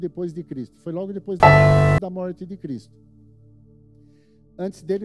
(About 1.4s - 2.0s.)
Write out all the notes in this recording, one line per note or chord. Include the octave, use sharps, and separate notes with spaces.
G1 E5 A5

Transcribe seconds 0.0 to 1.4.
depois de Cristo. Foi logo depois